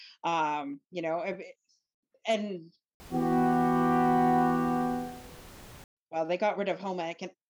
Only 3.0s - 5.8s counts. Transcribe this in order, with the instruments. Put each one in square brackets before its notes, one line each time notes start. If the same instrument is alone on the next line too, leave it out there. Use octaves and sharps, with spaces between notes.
[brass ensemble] E3 B3 F#4 G4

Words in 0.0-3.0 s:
um, you know, and